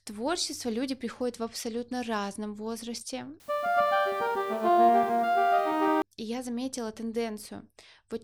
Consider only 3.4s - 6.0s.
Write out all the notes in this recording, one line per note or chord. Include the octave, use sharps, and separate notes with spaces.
D5
F5
D5
G5
G4
A#4
G4
A3
F4
A#3
G4
A#3
F5
G4
D#5
D#4
G4